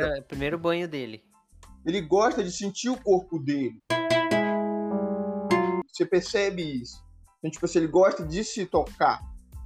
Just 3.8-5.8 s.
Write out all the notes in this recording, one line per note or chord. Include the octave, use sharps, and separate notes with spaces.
E4
E4
G#3 E4
G3
F#3 F4